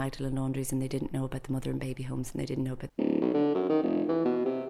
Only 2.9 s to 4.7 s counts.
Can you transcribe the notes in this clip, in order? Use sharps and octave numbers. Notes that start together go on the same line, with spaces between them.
D1
B1
D3
F#2
D#3
F1
E3
B2
C3